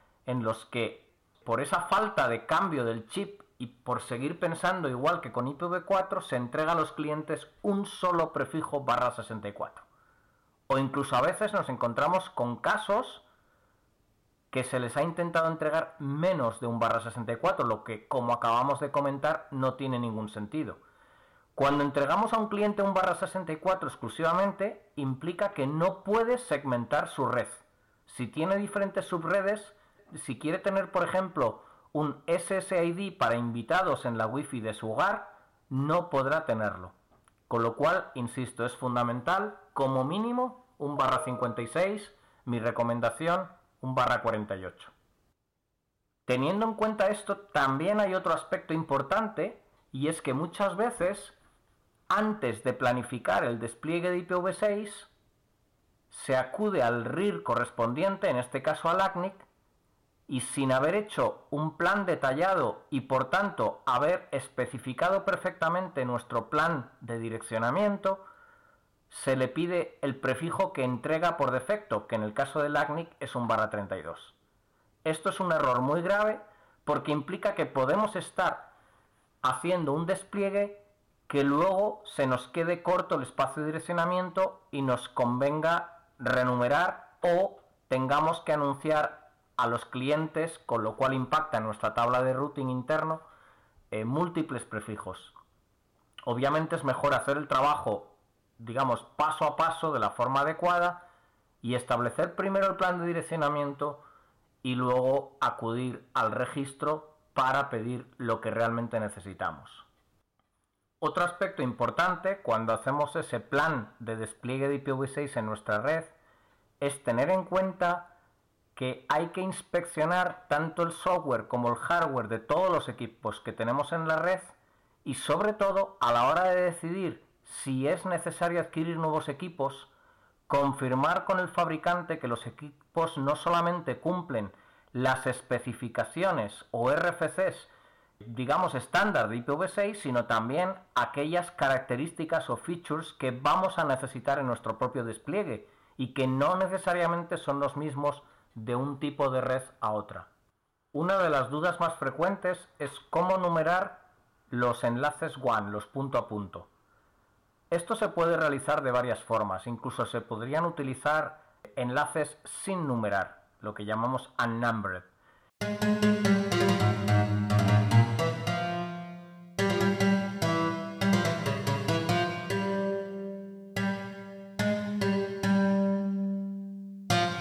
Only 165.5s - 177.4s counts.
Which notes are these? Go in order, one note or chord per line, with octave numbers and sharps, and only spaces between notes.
G#3
G#3
G#3
G3
F3
G3
F3
G#2
G#2
G#2
G2
G#2
A#2
E3
F3
G3
F3
G3
G3
E3
G3
F3
E3
C#3
C#3
E3
F3
G3
G3
G#3
G3
G3
F3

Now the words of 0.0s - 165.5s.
en los que por esa falta de cambio del chip y por seguir pensando igual que con IPv4 se entrega a los clientes un solo prefijo barra 64. O incluso a veces nos encontramos con casos que se les ha intentado entregar menos de un barra 64, lo que, como acabamos de comentar, no tiene ningún sentido. Cuando entregamos a un cliente un barra 64 exclusivamente, implica que no puede segmentar su red. Si tiene diferentes subredes, si quiere tener, por ejemplo, un SSID para invitados en la Wi-Fi de su hogar, no podrá tenerlo. Con lo cual, insisto, es fundamental, como mínimo, un barra 56, mi recomendación, un barra 48. Teniendo en cuenta esto, también hay otro aspecto importante, y es que muchas veces antes de planificar el despliegue de IPv6, se acude al RIR correspondiente, en este caso al ACNIC, y sin haber hecho un plan detallado y por tanto haber especificado perfectamente nuestro plan de direccionamiento, se le pide el prefijo que entrega por defecto, que en el caso del ACNIC es un barra 32. Esto es un error muy grave porque implica que podemos estar haciendo un despliegue que luego se nos quede corto el espacio de direccionamiento y nos convenga renumerar o tengamos que anunciar a los clientes, con lo cual impacta en nuestra tabla de routing interno, eh, múltiples prefijos. Obviamente es mejor hacer el trabajo, digamos, paso a paso, de la forma adecuada, y establecer primero el plan de direccionamiento y luego acudir al registro para pedir lo que realmente necesitamos. Otro aspecto importante cuando hacemos ese plan de despliegue de IPv6 en nuestra red es tener en cuenta que hay que inspeccionar tanto el software como el hardware de todos los equipos que tenemos en la red y sobre todo a la hora de decidir si es necesario adquirir nuevos equipos, confirmar con el fabricante que los equipos no solamente cumplen las especificaciones o RFCs digamos, estándar de IPv6, sino también aquellas características o features que vamos a necesitar en nuestro propio despliegue y que no necesariamente son los mismos de un tipo de red a otra. Una de las dudas más frecuentes es cómo numerar los enlaces WAN, los punto a punto. Esto se puede realizar de varias formas, incluso se podrían utilizar enlaces sin numerar, lo que llamamos unnumbered.